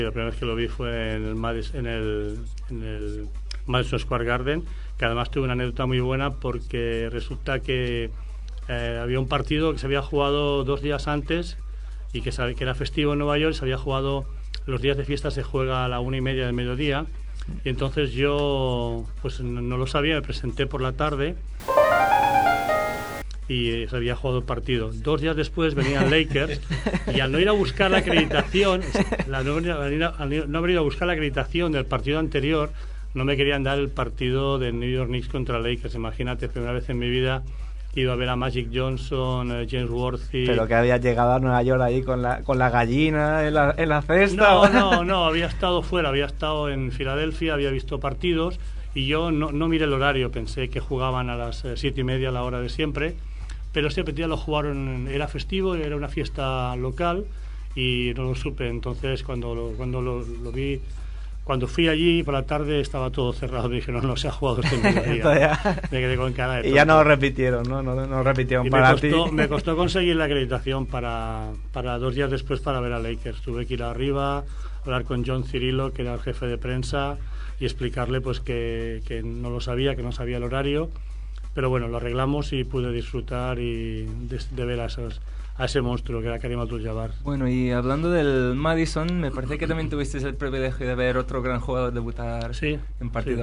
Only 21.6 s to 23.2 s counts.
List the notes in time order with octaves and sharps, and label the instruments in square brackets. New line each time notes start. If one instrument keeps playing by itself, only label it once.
[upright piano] C5
D5
D#5
F5
G5
G#5
G#5
G5
F5
D#5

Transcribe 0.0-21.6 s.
La primera vez que lo vi fue en el, Madis- en el, en el Madison Square Garden, que además tuve una anécdota muy buena porque resulta que eh, había un partido que se había jugado dos días antes y que, que era festivo en Nueva York, se había jugado, los días de fiesta se juega a la una y media del mediodía, y entonces yo pues no, no lo sabía, me presenté por la tarde